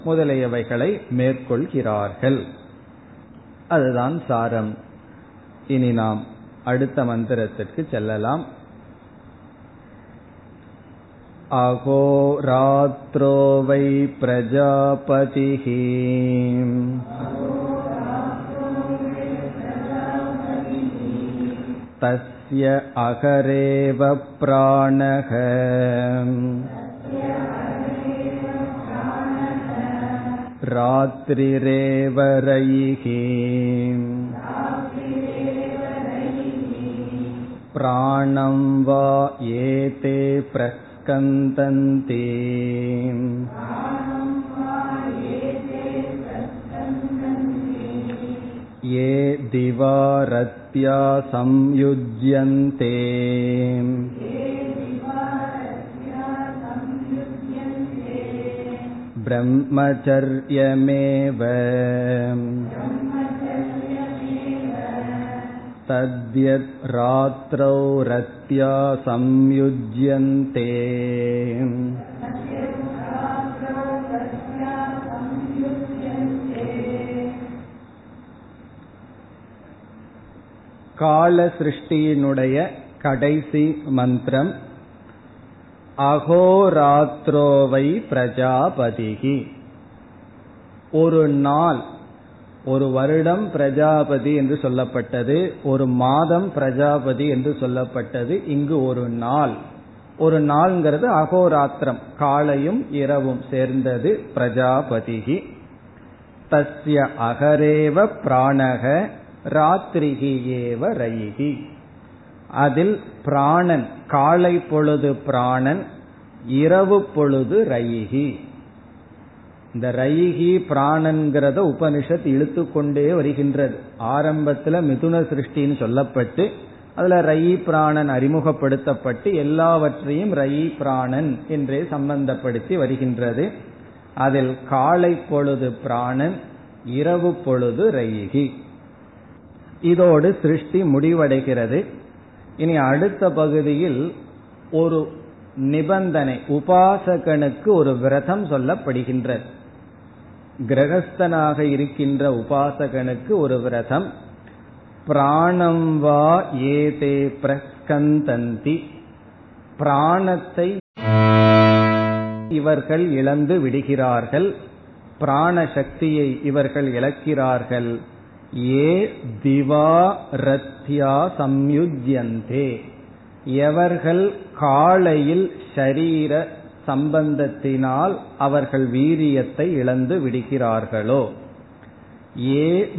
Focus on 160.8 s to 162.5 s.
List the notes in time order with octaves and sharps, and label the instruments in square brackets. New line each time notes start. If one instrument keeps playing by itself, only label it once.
[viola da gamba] A2 E4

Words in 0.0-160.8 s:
முதலியவைகளை மேற்கொள்கிறார்கள் அதுதான் சாரம் இனி நாம் அடுத்த மந்திரத்திற்கு செல்லலாம் अहोरात्रो वै प्रजापतिः तस्य तस्य अहरेव प्राणः रात्रिरेव रयिः प्राणं वा एते प्रस्कन्दन्ति ये दिवारत्या संयुज्यन्ते ब्रह्मचर्यमेव तद्यत् रात्रौ रत्या संयुज्यन्ते கால சிருஷ்டியினுடைய கடைசி மந்திரம் அகோராத்ரோவை பிரஜாபதிகி ஒரு நாள் ஒரு வருடம் பிரஜாபதி என்று சொல்லப்பட்டது ஒரு மாதம் பிரஜாபதி என்று சொல்லப்பட்டது இங்கு ஒரு நாள். ஒரு நாள்ங்கிறது அகோராத்திரம் காலையும் இரவும் சேர்ந்தது பிரஜாபதிகி தஸ்ய அகரேவ பிராணக ராத்திரிகி ஏவ ரயிகி. அதில் பிராணன் காலை பொழுது பிராணன் இரவு பொழுது ரயிகி. இந்த ரயிகி பிராணன்கிறத உபனிஷத் இழுத்து கொண்டே வருகின்றது. ஆரம்பத்துல மிதுன சிருஷ்டின்னு சொல்லப்பட்டு அதுல ரயி பிராணன் அறிமுகப்படுத்தப்பட்டு எல்லாவற்றையும் ரயி பிராணன் என்றே சம்பந்தப்படுத்தி வருகின்றது. அதில் காலை பொழுது பிராணன் இரவு பொழுது ரயிகி. இதோடு சிருஷ்டி முடிவடைகிறது. இனி அடுத்த பகுதியில் ஒரு நிபந்தனை உபாசகனுக்கு ஒரு விரதம் சொல்லப்படுகின்றது. கிரகஸ்தனாக இருக்கின்ற உபாசகனுக்கு ஒரு விரதம் பிராணம் வா ஏதே பிரஸ்கந்தந்தி பிராணத்தை